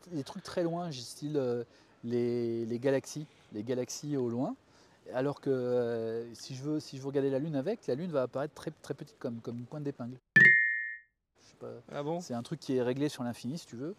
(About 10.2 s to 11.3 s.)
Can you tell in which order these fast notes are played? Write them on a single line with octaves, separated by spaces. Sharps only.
A6 A#6 C7